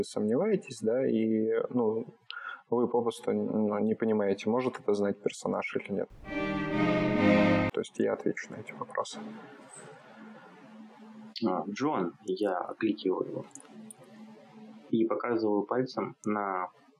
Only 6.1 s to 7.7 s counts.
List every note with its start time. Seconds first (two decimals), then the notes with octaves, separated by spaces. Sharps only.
6.25 D#3 G3 D4 G4
6.70 C3 F3 G#3 D#4
7.15 G#2 F3 G#3 C4 D#4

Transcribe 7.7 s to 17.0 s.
То есть я отвечу на эти вопросы. А, Джон, я окликиваю его. И показываю пальцем на